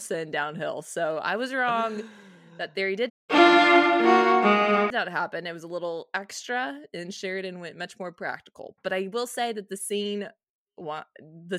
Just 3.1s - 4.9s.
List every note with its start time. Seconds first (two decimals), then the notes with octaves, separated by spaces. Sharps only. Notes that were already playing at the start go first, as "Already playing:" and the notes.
3.31 D4 F4
4.00 A#3 F#4
4.42 G#3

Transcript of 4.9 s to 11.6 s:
not happen. It was a little extra, and Sheridan went much more practical. But I will say that the scene, the